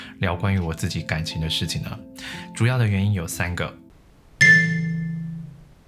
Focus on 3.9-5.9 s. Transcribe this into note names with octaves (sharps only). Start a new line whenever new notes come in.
C#3 E3 A6 C7